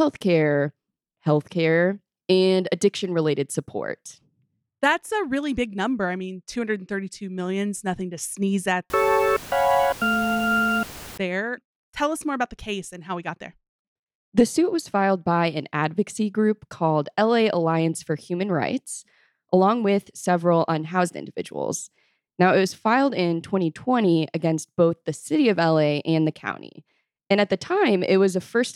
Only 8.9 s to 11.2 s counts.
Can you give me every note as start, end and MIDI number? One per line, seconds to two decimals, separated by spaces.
8.94 9.36 67
8.94 9.36 69
8.94 9.36 73
8.94 9.36 81
8.94 9.36 85
8.94 9.36 88
9.52 9.92 73
9.52 9.92 77
9.52 9.92 78
9.52 9.92 80
9.52 9.92 83
10.02 10.83 57
10.02 10.83 77
10.02 10.83 89